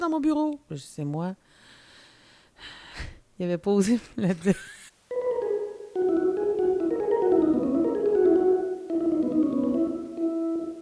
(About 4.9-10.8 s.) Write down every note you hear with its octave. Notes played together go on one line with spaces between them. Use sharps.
B4
B4
A#4
G#4
F#4
E4
F#4
G#4
F#4
E4
A#4
G#4
A#4
F#4
E4
D#4
B3
C#4
E4
A#4
G#4
G#4
F#4
E4
F#4
E4
E4
D#4
B3
D#4
C#4
B3
C#4
E4
E4